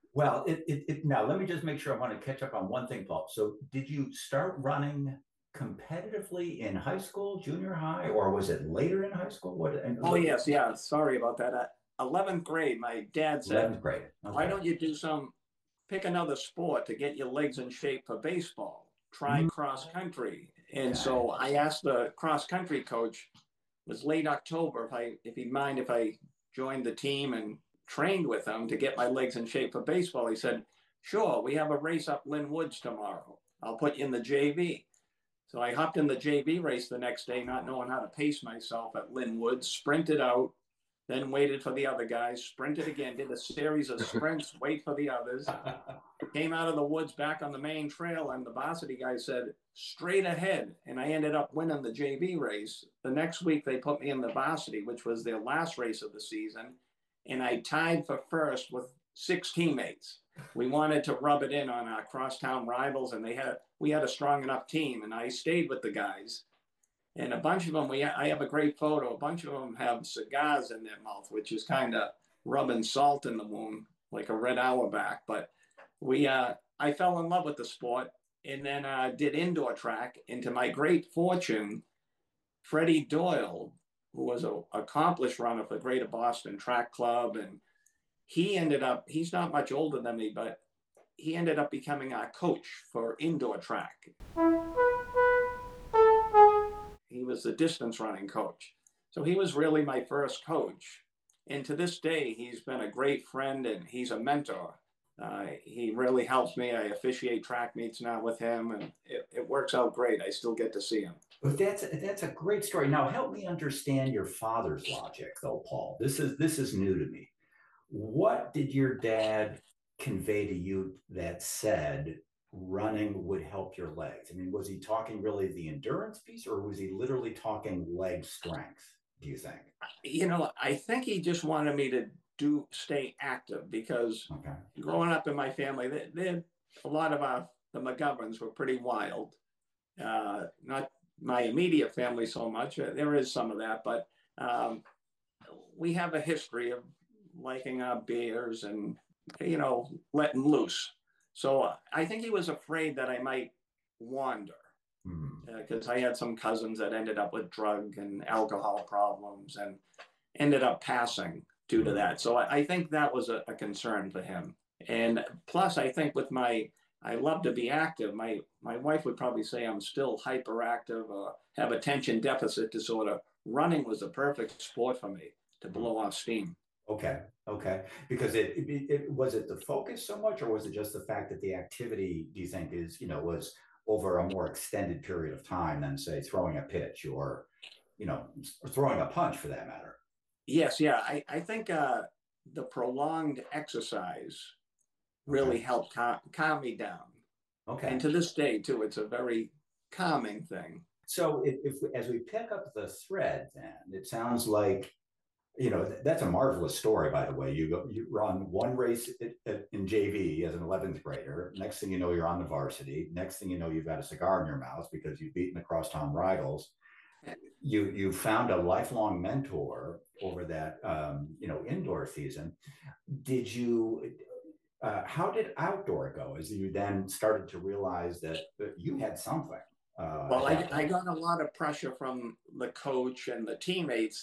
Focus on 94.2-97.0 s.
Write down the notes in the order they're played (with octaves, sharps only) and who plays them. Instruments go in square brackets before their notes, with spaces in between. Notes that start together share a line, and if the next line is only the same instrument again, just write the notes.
[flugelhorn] E4
B4
B4
A4
G#4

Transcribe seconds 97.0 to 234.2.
He was the distance running coach. So he was really my first coach. And to this day, he's been a great friend and he's a mentor. Uh, he really helps me. I officiate track meets now with him, and it, it works out great. I still get to see him. But that's that's a great story. Now, help me understand your father's logic, though, Paul. This is this is new to me. What did your dad convey to you that said running would help your legs? I mean, was he talking really the endurance piece, or was he literally talking leg strength? Do you think? You know, I think he just wanted me to do stay active because okay. growing up in my family, they, they, a lot of our the McGoverns were pretty wild. Uh, not my immediate family so much. Uh, there is some of that, but um, we have a history of liking our beers and you know letting loose. So uh, I think he was afraid that I might wander because mm. uh, I had some cousins that ended up with drug and alcohol problems and ended up passing due to that. So I, I think that was a, a, concern to him. And plus, I think with my, I love to be active. My my wife would probably say I'm still hyperactive, uh, have attention deficit disorder. Running was a perfect sport for me to blow off steam. Okay, okay. Because it, it, it was it the focus so much, or was it just the fact that the activity? Do you think is you know was over a more extended period of time than say throwing a pitch or you know throwing a punch for that matter? Yes, yeah. I, I think uh, the prolonged exercise really okay. helped calm, calm me down. Okay. And to this day, too, it's a very calming thing. So if, if as we pick up the thread, then it sounds like you know that's a marvelous story by the way you go you run one race in jv as an 11th grader next thing you know you're on the varsity next thing you know you've got a cigar in your mouth because you've beaten the crosstown rivals you you found a lifelong mentor over that um, you know indoor season. Did you? Uh, how did outdoor go? As you then started to realize that you had something. Uh, well, I, I got a lot of pressure from the coach and the teammates